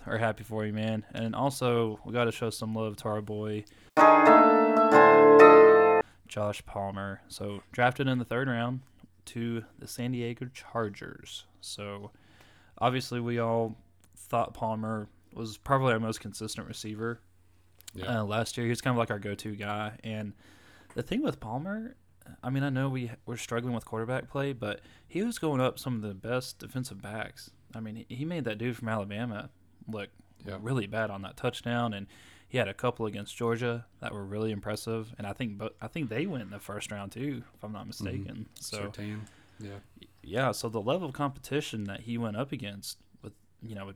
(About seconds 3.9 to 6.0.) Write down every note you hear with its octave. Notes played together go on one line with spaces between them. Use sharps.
D#3 D4 D#4 G#4
A3 A#3 E5
E5
A2 D3 C5 G#5
F3 A4 D#5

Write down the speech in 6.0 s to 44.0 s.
Josh Palmer. So drafted in the third round, to the San Diego Chargers. So, obviously, we all thought Palmer was probably our most consistent receiver Yeah. uh, last year. He was kind of like our go-to guy. And the thing with Palmer, I mean, I know we we're struggling with quarterback play, but he was going up some of the best defensive backs. I mean, he- made that dude from Alabama look Yeah. really bad on that touchdown, and he had a couple against Georgia that were really impressive. And I think, but I think they went in the first round too, if I'm not mm-hmm. mistaken. So Surtain. Yeah. yeah, so the level of competition that he went up against with you know with